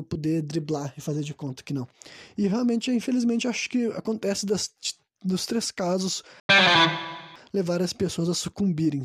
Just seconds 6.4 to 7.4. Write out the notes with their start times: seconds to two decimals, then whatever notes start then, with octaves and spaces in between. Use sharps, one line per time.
6.50 G3
6.58 F#3
6.67 F3
6.75 E3